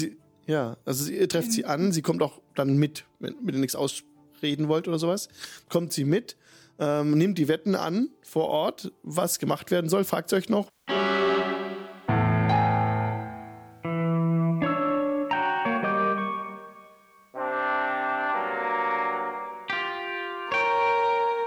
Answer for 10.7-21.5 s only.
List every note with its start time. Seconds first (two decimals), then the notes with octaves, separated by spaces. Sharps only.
10.89 F#3 G3 C#4 G4 E5
12.08 E2 A2
12.49 G5 G#5
13.85 E3
14.62 D4 C#5 C#6 E6
15.31 F#4 G5 A#5
15.65 A#3 C#5
15.83 G3 A#4 D#5 D6 G6
16.18 C#6
17.35 C3 C4 D4
18.34 G2 F#3 A#3
19.70 F4 G4
20.52 A#4 C#5 G5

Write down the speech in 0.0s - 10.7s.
sie, ja, also sie, ihr trefft sie an, sie kommt auch dann mit, wenn, wenn ihr nichts ausreden wollt oder sowas, kommt sie mit, ähm, nimmt die Wetten an vor Ort, was gemacht werden soll, fragt sie euch noch,